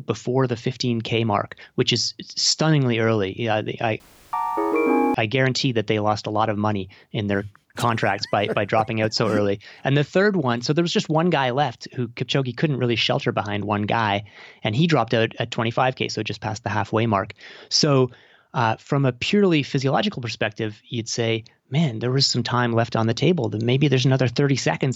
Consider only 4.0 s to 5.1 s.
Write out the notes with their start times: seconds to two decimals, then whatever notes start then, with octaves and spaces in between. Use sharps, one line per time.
4.33 F#5 A5 A#5 D6
4.57 E4 G#4 C#5
4.72 D#4 A#4 C#6 D7
4.86 C4 D4 F4 G#5